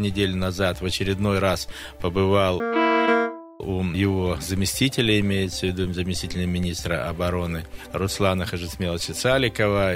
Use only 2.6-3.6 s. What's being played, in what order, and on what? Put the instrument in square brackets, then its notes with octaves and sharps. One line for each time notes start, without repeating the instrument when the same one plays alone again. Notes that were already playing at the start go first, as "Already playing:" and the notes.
Already playing: [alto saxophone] A#3
[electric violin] E4
[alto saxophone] A#3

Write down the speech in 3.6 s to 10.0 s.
у его заместителя, имеется в виду заместителя министра обороны Руслана Хажисмеловича Цаликова,